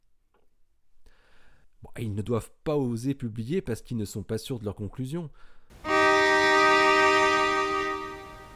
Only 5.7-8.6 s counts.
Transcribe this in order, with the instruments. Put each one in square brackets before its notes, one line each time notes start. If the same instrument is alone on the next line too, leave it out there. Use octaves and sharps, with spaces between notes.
[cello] D#4 G4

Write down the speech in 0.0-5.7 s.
ils ne doivent pas oser publier parce qu'ils ne sont pas sûrs de leurs conclusions.